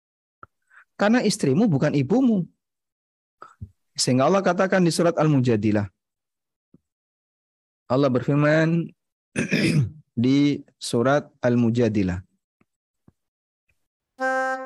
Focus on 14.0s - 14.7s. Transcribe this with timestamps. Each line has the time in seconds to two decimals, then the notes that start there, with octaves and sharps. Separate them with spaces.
14.20 C4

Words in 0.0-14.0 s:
Karena istrimu bukan ibumu. Sehingga Allah katakan di surat Al-Mujadilah. Allah berfirman di surat Al-Mujadilah.